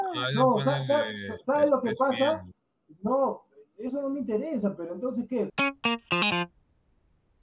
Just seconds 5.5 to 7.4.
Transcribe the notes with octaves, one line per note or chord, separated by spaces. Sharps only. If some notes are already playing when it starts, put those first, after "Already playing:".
C#4
A#3
F3
G#3
F3